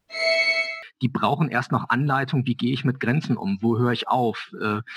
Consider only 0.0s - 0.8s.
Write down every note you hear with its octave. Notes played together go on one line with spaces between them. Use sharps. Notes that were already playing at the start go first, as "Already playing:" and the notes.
E5 C7 C#7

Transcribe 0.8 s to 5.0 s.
die brauchen erst noch Anleitung, wie gehe ich mit Grenzen um, wo höre ich auf, äh,